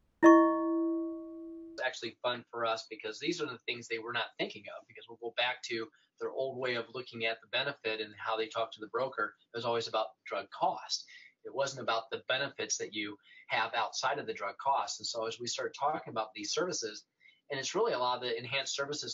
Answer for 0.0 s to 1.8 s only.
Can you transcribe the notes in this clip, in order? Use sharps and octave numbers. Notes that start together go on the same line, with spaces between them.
E4 D#5 C#6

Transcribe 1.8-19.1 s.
actually fun for us because these are the things they were not thinking of because we'll go back to their old way of looking at the benefit and how they talk to the broker. It was always about drug cost. It wasn't about the benefits that you have outside of the drug cost. And so as we started talking about these services, and it's really a lot of the enhanced services